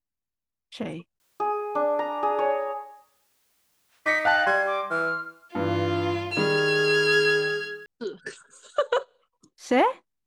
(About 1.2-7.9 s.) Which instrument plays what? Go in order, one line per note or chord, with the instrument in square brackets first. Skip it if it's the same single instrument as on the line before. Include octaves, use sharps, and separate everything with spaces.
[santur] G#4
D4
A#5
G#4
C#5
[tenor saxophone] D#4 [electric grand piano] D6 A#6 C#7 [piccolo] B6
[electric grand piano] F5 G5 A5 [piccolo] F#6
[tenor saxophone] G3 [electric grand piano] C6 [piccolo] G#6
[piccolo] D6
[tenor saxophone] E3 [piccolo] F6
[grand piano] G2 E3 [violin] F4
[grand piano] D#3 G3 [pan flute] G#4 [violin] F6 G#6